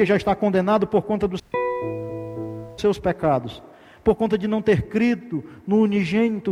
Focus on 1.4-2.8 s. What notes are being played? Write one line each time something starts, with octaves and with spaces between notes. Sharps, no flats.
F#4 B4
A2
A2
A2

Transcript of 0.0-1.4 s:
já está condenado por conta dos